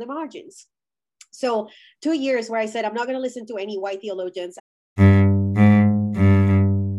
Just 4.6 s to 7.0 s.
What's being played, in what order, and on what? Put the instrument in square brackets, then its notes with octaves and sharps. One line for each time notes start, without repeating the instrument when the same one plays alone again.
[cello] G2
G#2
G2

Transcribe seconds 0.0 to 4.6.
the margins. So, two years where I said, I'm not going to listen to any white theologians.